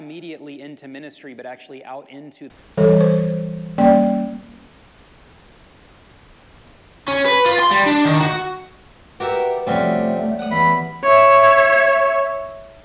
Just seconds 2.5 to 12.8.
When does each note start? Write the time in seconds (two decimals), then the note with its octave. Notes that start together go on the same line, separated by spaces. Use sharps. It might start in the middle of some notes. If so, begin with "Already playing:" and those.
2.77 E3 G3 A4 C#5
3.01 C5
3.78 G3 A#3 C#4 D5 G5
7.08 C#4
7.26 B4
7.45 F4
7.59 C6
7.71 G3
7.86 D4
8.05 D#3
8.20 F#4
9.20 F#4 G4 A#4 B4 E5
9.67 F2 C3 G3 A3 C#4 F#4
10.39 F#5 D#6
10.51 E2 B5
11.04 C#5 E5